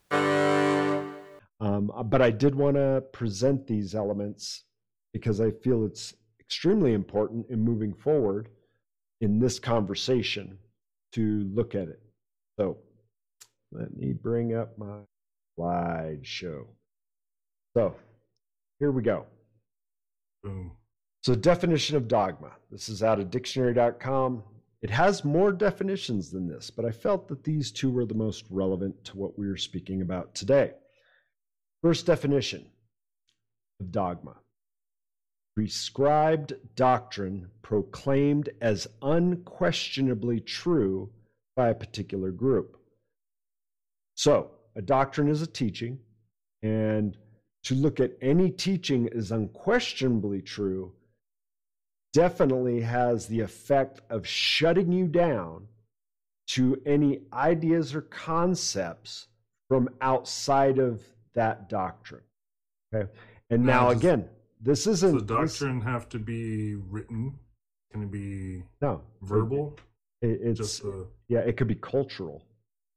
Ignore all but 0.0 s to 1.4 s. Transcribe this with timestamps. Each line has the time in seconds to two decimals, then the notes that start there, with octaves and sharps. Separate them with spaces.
0.11 G2 D3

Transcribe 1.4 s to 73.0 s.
Um, uh, but I did want to present these elements because I feel it's extremely important in moving forward in this conversation to look at it. So let me bring up my slideshow. So here we go. Boom. So definition of dogma. This is out of dictionary.com. It has more definitions than this, but I felt that these two were the most relevant to what we are speaking about today. First definition of dogma prescribed doctrine proclaimed as unquestionably true by a particular group. So, a doctrine is a teaching, and to look at any teaching as unquestionably true definitely has the effect of shutting you down to any ideas or concepts from outside of that doctrine. Okay. And now, now again, this isn't. Does the doctrine this, have to be written? Can it be no verbal? It, it's Just yeah, it could be cultural.